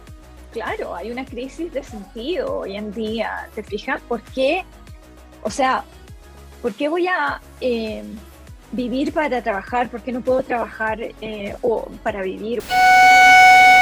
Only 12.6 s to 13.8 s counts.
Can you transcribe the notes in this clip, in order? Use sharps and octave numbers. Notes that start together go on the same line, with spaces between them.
F#5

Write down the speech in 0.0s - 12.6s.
Claro, hay una crisis de sentido hoy en día. ¿Te fijas? ¿Por qué? O sea, ¿por qué voy a eh, vivir para trabajar? ¿Por qué no puedo trabajar eh, o para vivir?